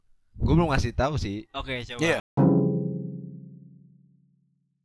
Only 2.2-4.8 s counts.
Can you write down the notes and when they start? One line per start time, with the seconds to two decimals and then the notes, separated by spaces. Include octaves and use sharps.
2.37 C#3 E3 F3 G3 C4 E4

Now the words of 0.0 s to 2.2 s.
gua belum ngasih tahu sih Oke, coba Iya.